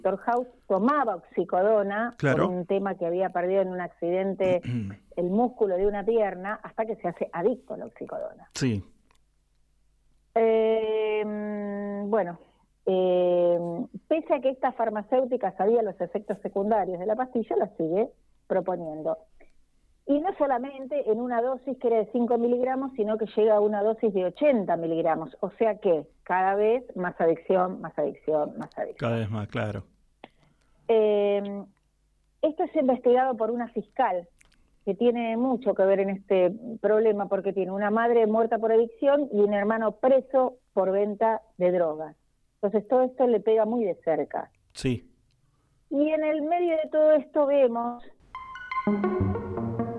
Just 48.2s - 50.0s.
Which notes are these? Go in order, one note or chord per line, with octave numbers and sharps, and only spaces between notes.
C6
F#6
C6
G#3
F#4
G2
A#4
A#2
A#3